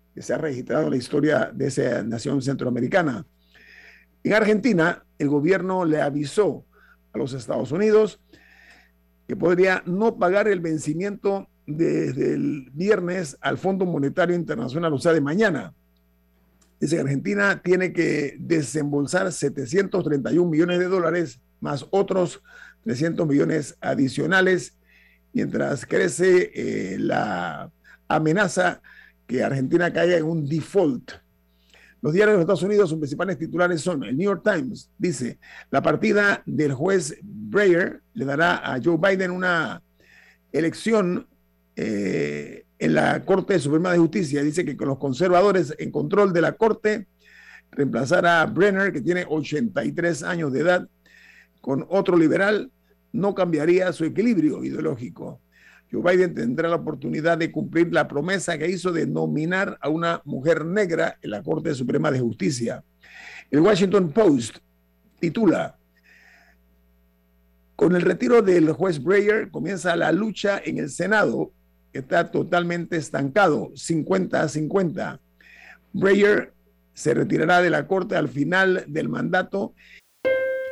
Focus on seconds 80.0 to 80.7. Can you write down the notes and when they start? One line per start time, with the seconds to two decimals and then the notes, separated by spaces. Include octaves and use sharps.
80.25 C5